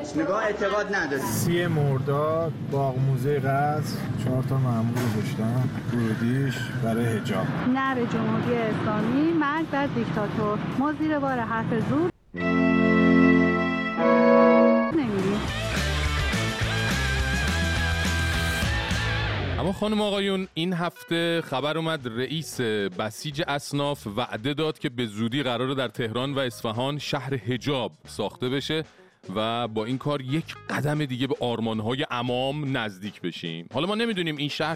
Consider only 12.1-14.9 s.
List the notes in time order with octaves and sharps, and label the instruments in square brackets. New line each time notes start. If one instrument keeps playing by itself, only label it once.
[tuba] F2 [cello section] A3 C4 E5
[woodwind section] E3 [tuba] A#3 [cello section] D#4 C#5